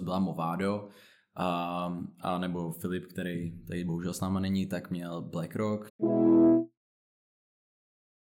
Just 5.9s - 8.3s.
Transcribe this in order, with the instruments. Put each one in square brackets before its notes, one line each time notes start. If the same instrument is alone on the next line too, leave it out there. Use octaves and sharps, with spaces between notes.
[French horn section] B2 G#3 B3 E4